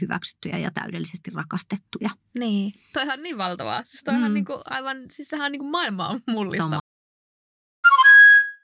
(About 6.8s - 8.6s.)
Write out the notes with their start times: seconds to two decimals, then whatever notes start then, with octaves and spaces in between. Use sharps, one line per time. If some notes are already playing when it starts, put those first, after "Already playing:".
7.84 F6
7.91 C#6
7.97 C6
8.04 G#6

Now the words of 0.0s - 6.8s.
hyväksyttyjä ja täydellisesti rakastettuja. Niin, toihan niin valtavaa. Siis toihan mm. niin kuin aivan, siis sehän on niin kuin maailma on mullistavaa.